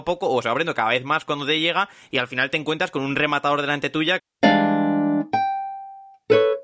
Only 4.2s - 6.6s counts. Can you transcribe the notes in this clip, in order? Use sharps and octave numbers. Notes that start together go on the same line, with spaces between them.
E3 G3 G#3 D4 D5 F5
G5
A4 B4 C#5